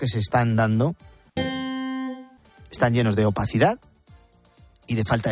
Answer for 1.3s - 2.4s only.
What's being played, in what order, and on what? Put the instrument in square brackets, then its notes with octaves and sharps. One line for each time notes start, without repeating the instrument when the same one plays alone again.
[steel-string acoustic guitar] C4